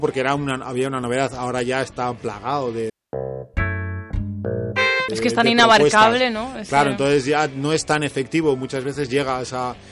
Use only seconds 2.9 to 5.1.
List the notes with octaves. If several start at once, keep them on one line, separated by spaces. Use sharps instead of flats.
C2
F#2 A3 E4 C#5
G2 G#3
A#1
G4 A4 A#4 C5